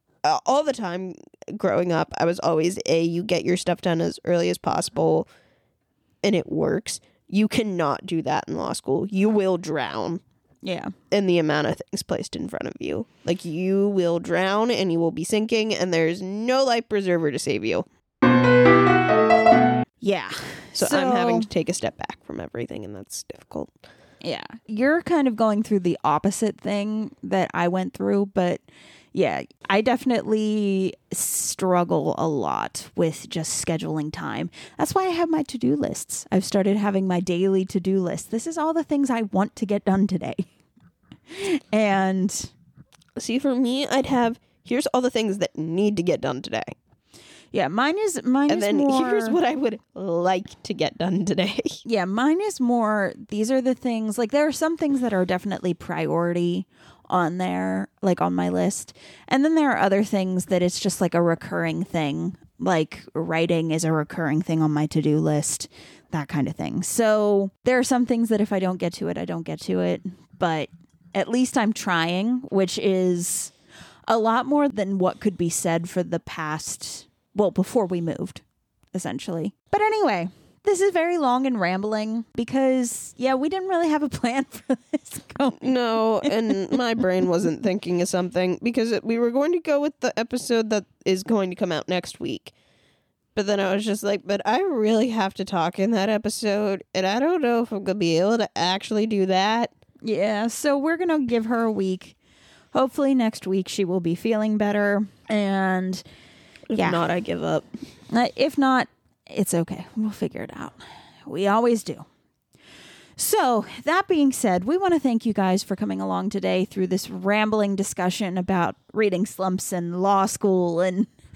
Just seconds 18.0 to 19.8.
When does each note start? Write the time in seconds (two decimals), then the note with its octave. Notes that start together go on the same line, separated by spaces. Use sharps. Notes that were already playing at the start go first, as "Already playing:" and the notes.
18.22 B2 C5
18.44 B4
18.65 E4 G4
18.87 F#4
19.09 A3 D#5
19.30 E5
19.46 E5
19.52 B2 F#5